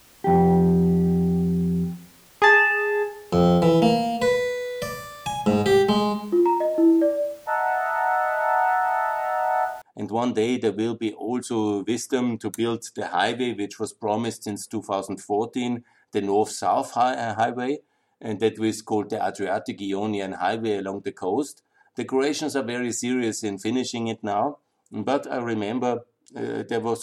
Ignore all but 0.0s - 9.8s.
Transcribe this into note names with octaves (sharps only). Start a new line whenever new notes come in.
F2 G4
G#4 A5
F2
E3
A#3
B4
D5
G#5
G#2
G4
G#3
F4
A#5
D#5
E4
D5
D#5 E5 F#5 A5 A#5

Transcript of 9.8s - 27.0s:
And one day there will be also wisdom to build the highway, which was promised since 2014, the north-south hi uh, highway, and that was called the Adriatic Ionian Highway along the coast. The Croatians are very serious in finishing it now, but I remember uh, there was